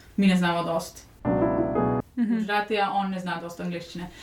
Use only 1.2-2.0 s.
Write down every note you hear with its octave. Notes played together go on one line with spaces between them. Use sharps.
C#2 B2 F#3 D4
E4
E4
B2 F#3 G#4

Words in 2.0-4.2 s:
Gujarati, ja, on ne zna dost angliščine.